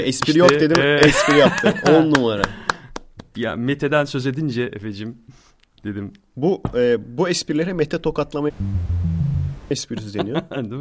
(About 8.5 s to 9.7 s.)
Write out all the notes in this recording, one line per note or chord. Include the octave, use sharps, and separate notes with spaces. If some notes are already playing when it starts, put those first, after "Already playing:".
G2
F2
F2
E3
C#3
F2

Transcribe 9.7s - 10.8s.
esprisi deniyor. Değil